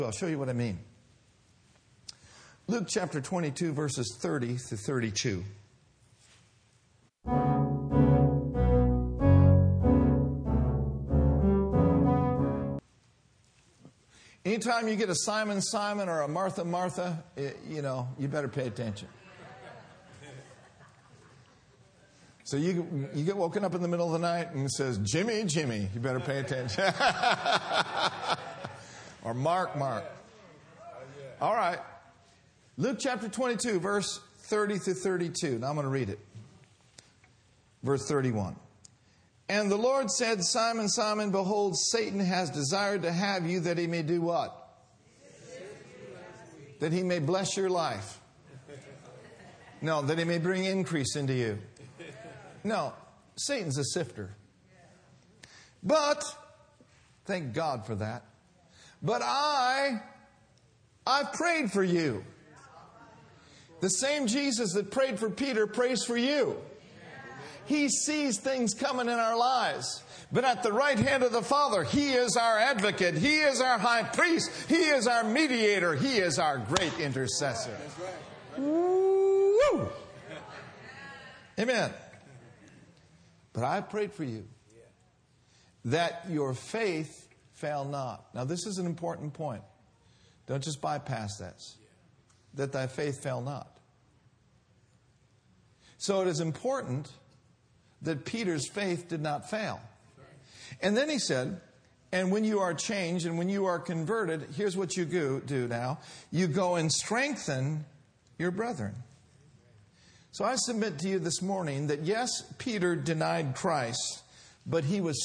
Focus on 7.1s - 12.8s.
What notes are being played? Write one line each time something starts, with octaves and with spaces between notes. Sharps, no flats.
D2 C#3 B3
D2 C#3 B3
B1 B2 B3
F#1 F#2 C#3 C#4
D2 C#3 B3
C#2 B2 A3
D2 C#3
G3
F#1 E2 C#3 B3
B3
C#2 C#3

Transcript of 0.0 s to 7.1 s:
I'll show you what I mean. Luke chapter 22, verses 30 to 32.